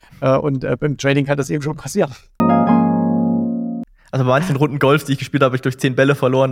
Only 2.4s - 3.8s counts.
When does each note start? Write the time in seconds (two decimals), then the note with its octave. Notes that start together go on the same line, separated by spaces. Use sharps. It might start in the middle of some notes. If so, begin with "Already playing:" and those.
Already playing: G#2 F3 A#3 C#4 F4 D#5 A#5
2.49 F5 G#5
2.66 G#2 F3 A#3 C#4 F4 G#5 C6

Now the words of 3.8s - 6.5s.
Also bei manchen Runden Golf, die ich gespielt habe, habe ich durch 10 Bälle verloren.